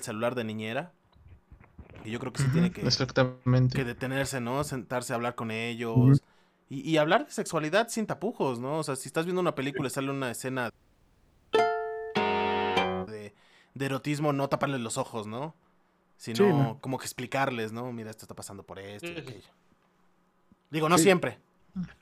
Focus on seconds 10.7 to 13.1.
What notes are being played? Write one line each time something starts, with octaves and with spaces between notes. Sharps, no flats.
A4 F5
G#3 F#4 A#4
F#2 B4 G5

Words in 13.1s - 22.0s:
de, de erotismo, no taparles los ojos, ¿no? Sino Sí, ¿no? como que explicarles, ¿no? Mira, esto está pasando por esto y aquello. Digo, no Sí. siempre.